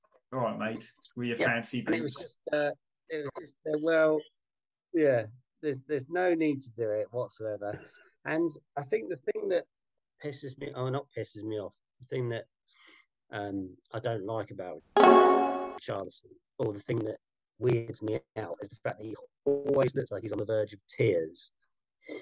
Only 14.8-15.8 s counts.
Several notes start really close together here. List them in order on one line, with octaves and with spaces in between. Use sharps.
G#4 C#4 F#4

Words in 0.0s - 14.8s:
All right, mate. Were your yeah. fancy boots? It was just, uh, it was just uh, well, yeah. There's there's no need to do it whatsoever, and I think the thing that pisses me, oh, not pisses me off, the thing that um, I don't like about